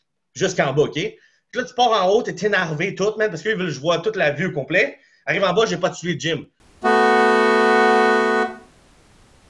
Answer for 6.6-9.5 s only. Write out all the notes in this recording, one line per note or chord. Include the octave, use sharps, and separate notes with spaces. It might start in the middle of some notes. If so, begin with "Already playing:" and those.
A3 B3 F#4